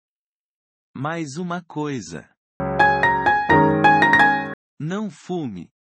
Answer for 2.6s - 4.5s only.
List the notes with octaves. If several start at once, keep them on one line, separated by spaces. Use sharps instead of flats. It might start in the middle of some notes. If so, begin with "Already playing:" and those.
Already playing: C#2 C#3 F#3
G#5 G#6
A#5 A#6
G#5 G#6
F#2 D#3 G#3 C#4 A#5 A#6
G#5 G#6
A#5 A#6
A#6
G#5 G#6